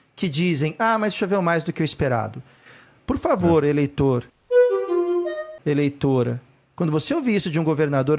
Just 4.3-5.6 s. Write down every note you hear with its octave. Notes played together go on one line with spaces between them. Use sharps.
B4
G4
F4
F4
D#5